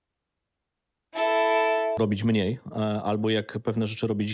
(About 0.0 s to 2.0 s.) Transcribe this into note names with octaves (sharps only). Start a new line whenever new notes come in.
E4 A4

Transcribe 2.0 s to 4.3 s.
robić mniej, albo jak pewne rzeczy robić